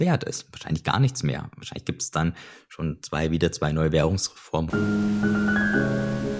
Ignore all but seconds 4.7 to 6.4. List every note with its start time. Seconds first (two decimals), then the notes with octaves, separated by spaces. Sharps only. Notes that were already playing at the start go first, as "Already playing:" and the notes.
4.72 G#2 E3 G#3 F6
5.22 G#2 E3 G#3 F#6
5.35 F6
5.48 F#6
5.56 G#6
5.61 G6
5.73 C3 E3 G#3 C#4 F#6
6.23 G#3 C#4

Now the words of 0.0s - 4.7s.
wert ist. Wahrscheinlich gar nichts mehr. Wahrscheinlich gibt es dann schon zwei, wieder zwei neue Währungsreformen